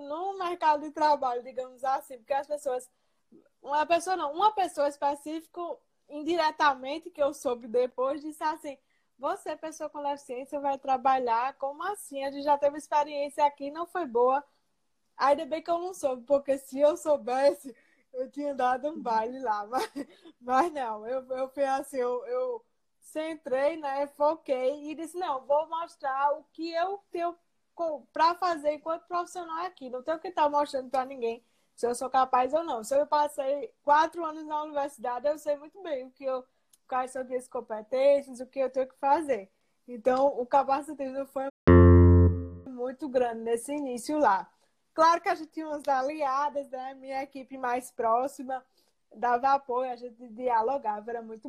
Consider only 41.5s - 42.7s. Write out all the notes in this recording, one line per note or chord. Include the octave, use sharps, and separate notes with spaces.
F2